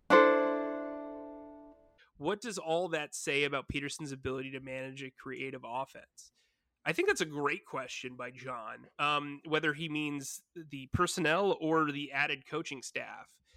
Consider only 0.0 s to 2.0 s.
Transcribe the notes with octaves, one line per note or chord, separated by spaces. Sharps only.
D4 E4 A4 C5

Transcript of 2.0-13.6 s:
What does all that say about Pederson's ability to manage a creative offense? I think that's a great question by John. Um, whether he means the personnel or the added coaching staff.